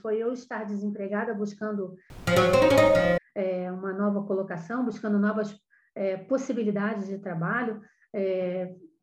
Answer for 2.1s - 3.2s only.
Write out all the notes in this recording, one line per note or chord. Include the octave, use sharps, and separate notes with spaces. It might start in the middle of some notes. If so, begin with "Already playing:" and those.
F3
F#3
C4
D#4
C#4
D#4
F3